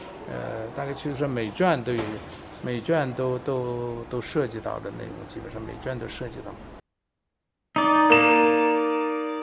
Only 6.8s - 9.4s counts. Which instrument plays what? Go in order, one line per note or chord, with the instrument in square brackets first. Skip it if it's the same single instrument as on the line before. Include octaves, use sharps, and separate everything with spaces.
[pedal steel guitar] D#4 D5
[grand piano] A#3 E7